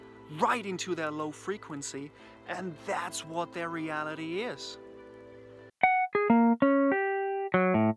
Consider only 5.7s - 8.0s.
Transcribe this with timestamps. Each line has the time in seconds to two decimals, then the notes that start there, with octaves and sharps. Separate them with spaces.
5.83 F#5
6.15 G#4
6.30 A#3
6.62 C#4
6.92 G4
7.54 F#3
7.74 A2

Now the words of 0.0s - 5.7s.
right into their low frequency, and that's what their reality is.